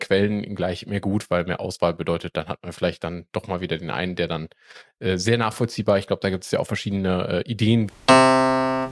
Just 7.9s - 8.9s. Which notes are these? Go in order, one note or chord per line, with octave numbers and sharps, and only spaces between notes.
C3